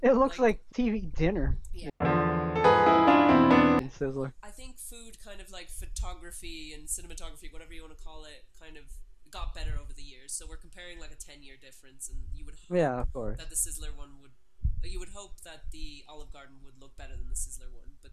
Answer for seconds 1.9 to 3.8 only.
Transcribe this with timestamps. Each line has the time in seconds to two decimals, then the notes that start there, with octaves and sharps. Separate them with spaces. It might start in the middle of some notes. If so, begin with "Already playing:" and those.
2.00 E2 D3 F3
2.55 A4
2.64 G#2 F3 G#4 B4
2.86 E4 G#4
3.07 D4 F4
3.29 E2 B2 C4 E4
3.50 B3 D4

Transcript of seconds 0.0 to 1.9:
It looks like, TV dinner Yeah.